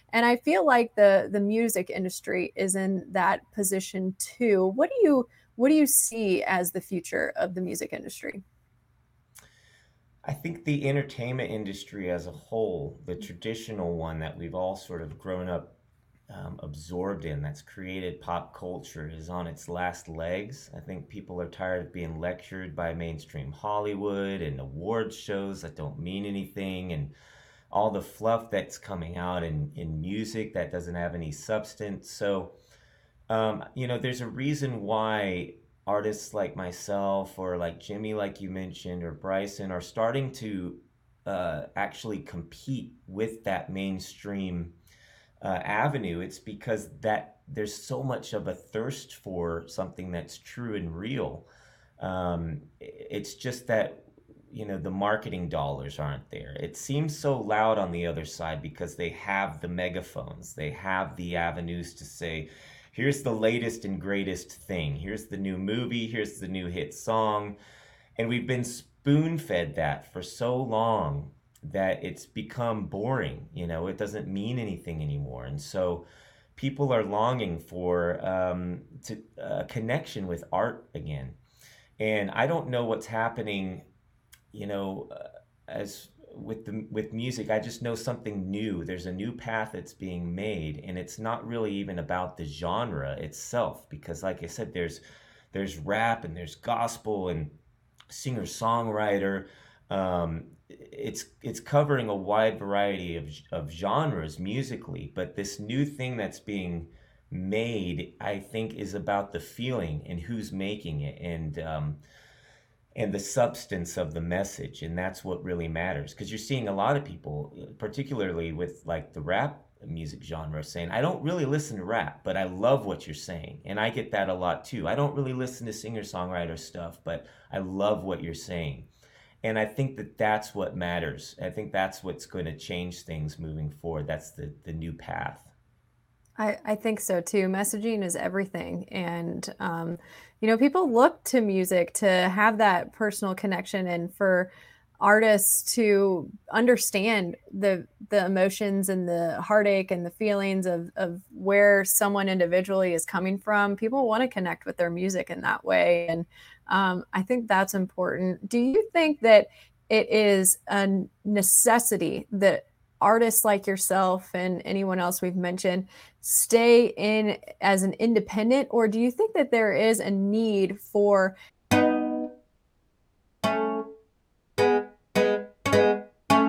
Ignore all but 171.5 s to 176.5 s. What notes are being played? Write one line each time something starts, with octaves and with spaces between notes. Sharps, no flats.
B3 D#4
A3 C#4
G#3 B3
G#3 B3
C#4
G#3 B3
A3 C#4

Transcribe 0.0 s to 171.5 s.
And i feel like the the music industry is in that position too. What do you what do you see as the future of the music industry? I think the entertainment industry as a whole, the traditional one that we've all sort of grown up um, absorbed in, that's created pop culture, is on its last legs. I think people are tired of being lectured by mainstream Hollywood and awards shows that don't mean anything and all the fluff that's coming out in, in music that doesn't have any substance. So, um, you know, there's a reason why artists like myself or like Jimmy, like you mentioned, or Bryson are starting to uh, actually compete with that mainstream uh, avenue, it's because that there's so much of a thirst for something that's true and real. Um, it's just that you know the marketing dollars aren't there. It seems so loud on the other side because they have the megaphones, they have the avenues to say, "Here's the latest and greatest thing. Here's the new movie. Here's the new hit song," and we've been spoon fed that for so long that it's become boring. You know, it doesn't mean anything anymore. And so people are longing for um, to, a connection with art again. And I don't know what's happening, you know, uh, as with the with music i just know something new there's a new path that's being made and it's not really even about the genre itself because like i said there's there's rap and there's gospel and singer songwriter um, it's it's covering a wide variety of, of genres musically but this new thing that's being made i think is about the feeling and who's making it and um, and the substance of the message and that's what really matters. Because you're seeing a lot of people particularly with like the rap music genre saying i don't really listen to rap but i love what you're saying and i get that a lot too. I don't really listen to singer songwriter stuff but i love what you're saying and I think that that's what matters. I think that's what's going to change things moving forward. That's the the new path. I, I think so too. Messaging is everything, and um, you know, people look to music to have that personal connection, and for artists to understand the the emotions and the heartache and the feelings of of where someone individually is coming from. People want to connect with their music in that way, and um, I think that's important. Do you think that it is a necessity that artists like yourself and anyone else we've mentioned stay in as an independent or do you think that there is a need for